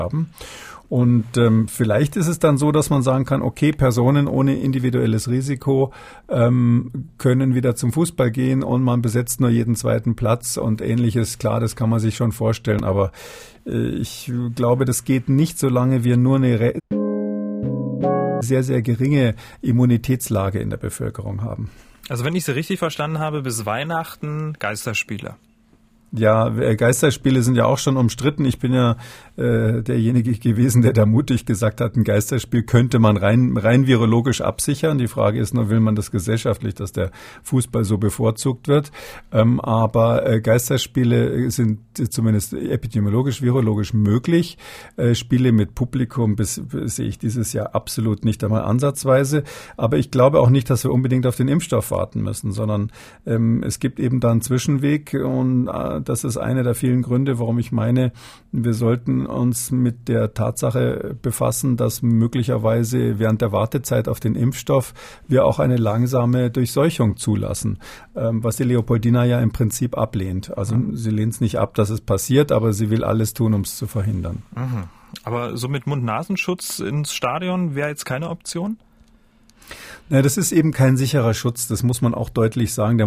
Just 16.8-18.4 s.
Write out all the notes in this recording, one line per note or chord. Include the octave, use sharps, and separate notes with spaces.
G#3 D4 C5
C3 C#4 B4
F3 D4 G#4 C#5 F#5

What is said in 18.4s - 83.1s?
sehr, sehr geringe Immunitätslage in der Bevölkerung haben. Also wenn ich Sie richtig verstanden habe, bis Weihnachten Geisterspiele. Ja, äh, Geisterspiele sind ja auch schon umstritten. Ich bin ja äh, derjenige gewesen, der da mutig gesagt hat, ein Geisterspiel könnte man rein, rein virologisch absichern. Die Frage ist nur, will man das gesellschaftlich, dass der Fußball so bevorzugt wird? Ähm, aber äh, Geisterspiele sind zumindest epidemiologisch, virologisch möglich. Äh, Spiele mit Publikum bis, bis, sehe ich dieses Jahr absolut nicht einmal ansatzweise. Aber ich glaube auch nicht, dass wir unbedingt auf den Impfstoff warten müssen, sondern ähm, es gibt eben da einen Zwischenweg und äh, das ist einer der vielen Gründe, warum ich meine, wir sollten uns mit der Tatsache befassen, dass möglicherweise während der Wartezeit auf den Impfstoff wir auch eine langsame Durchseuchung zulassen, ähm, was die Leopoldina ja im Prinzip ablehnt. Also mhm. sie lehnt es nicht ab, dass es passiert, aber sie will alles tun, um es zu verhindern. Mhm. Aber so mit Mund-Nasenschutz ins Stadion wäre jetzt keine Option? Ja, das ist eben kein sicherer Schutz, das muss man auch deutlich sagen. Der